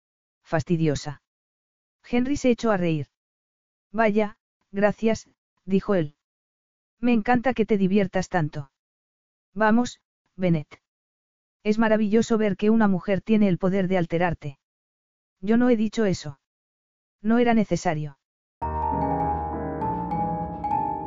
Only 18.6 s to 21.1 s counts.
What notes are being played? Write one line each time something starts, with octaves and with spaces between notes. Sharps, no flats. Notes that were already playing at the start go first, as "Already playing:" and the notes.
D#2 A#5
A5
C#3 E3 G#3
G#5
G5
D#2 G#5
D#3 G#3 C#4 E4
A#1 A5
G#2 E3 G#5
D2
G#5
C3 D#3 A5